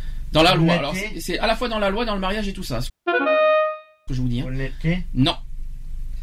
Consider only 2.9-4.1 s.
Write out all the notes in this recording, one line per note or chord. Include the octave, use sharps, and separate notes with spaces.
F4
B4
C#4
D#5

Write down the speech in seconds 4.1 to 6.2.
que je vous dis. hein. honnêteté. Non.